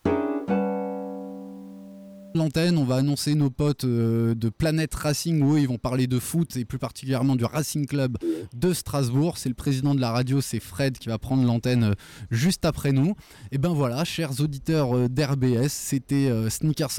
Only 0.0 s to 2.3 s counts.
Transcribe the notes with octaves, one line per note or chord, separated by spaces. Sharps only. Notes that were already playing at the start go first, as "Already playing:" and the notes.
C#4 D4 E4 G4 G#4 A#4
G3 C#4 B4 F#5 A5